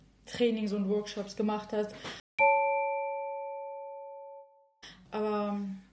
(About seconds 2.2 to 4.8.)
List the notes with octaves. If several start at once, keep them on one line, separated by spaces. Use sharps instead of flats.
C#5 A5 D7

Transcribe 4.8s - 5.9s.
Aber